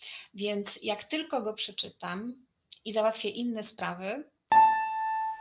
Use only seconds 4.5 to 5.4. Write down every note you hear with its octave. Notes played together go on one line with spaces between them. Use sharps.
A5